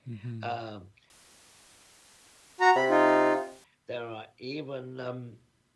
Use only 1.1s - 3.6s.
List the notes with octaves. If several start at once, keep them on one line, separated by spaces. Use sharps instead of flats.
F#4 A#5
C3 B5
D#4 F4